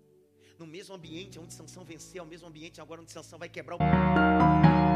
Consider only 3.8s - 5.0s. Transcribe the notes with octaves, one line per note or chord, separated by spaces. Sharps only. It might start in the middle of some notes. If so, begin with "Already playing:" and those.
Already playing: D#2 F#3
F#3
D#3 F6
D#2 B5
F#3 G#5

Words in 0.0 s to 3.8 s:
no mesmo ambiente onde Sansão venceu, o mesmo ambiente agora onde Sansão vai quebrar o